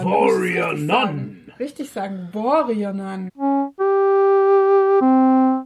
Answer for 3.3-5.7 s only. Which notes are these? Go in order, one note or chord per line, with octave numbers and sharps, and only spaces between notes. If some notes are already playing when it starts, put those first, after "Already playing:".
C#4
G4
C4